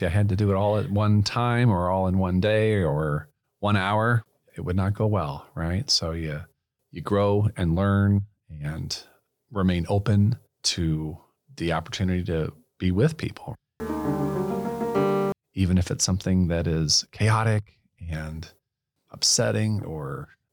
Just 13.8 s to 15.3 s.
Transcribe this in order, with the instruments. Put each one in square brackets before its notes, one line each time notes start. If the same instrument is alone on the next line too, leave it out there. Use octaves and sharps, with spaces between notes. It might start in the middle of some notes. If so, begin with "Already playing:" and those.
Already playing: [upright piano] D#2 A3
D#4
[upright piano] D3 [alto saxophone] G3
[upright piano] D3
F#3
A#3
A#3
A#3
[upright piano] D3 [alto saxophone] G3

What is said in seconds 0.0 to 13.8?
I had to do it all at one time or all in one day or one hour it would not go well right? So you you grow and learn and remain open to the opportunity to be with people